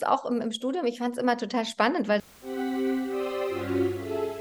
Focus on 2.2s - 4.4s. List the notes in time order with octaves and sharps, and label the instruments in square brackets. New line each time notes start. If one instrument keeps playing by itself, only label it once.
[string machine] C4 G4 F#5 B6
G4 C5 D5 C6 D#6 E6
G2 C#4 F4 F#4 F6 B6
G#4 A4 E5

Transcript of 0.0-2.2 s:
auch im, im Studium, ich fand es immer total spannend, weil